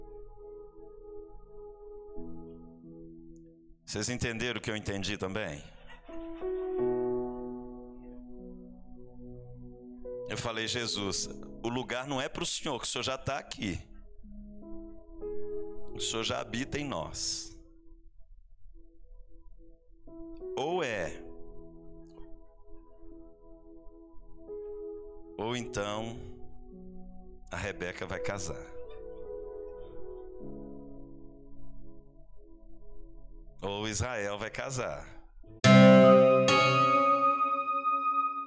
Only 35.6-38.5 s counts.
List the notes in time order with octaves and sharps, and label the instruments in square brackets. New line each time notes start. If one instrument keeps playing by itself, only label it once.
[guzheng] C3 [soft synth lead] G3
[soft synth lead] D#6
[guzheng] C#4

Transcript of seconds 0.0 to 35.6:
Vocês entenderam o que eu entendi também? Eu falei, Jesus, o lugar não é para o Senhor, que o Senhor já está aqui. O Senhor já habita em nós. Ou é, ou então a Rebeca vai casar. Ou Israel vai casar.